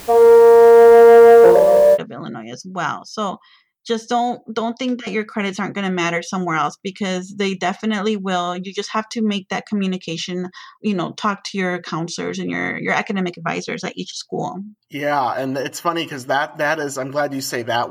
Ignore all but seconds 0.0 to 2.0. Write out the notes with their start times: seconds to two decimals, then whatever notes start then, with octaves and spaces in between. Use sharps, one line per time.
0.09 A#3
1.45 F3
1.56 G3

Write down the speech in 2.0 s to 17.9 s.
of Illinois as well. So just don't don't think that your credits aren't going to matter somewhere else because they definitely will. You just have to make that communication you know talk to your counselors and your your academic advisors at each school. Yeah and it's funny because that that is i'm glad you say that